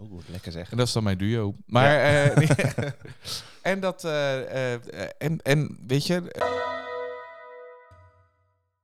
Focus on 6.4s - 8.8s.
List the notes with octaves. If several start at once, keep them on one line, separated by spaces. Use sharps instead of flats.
B4 D#5 E5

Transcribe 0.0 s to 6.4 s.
Oeh, lekker zeg. En dat is dan mijn duo. Maar, eh, en dat, eh, en, en weet je,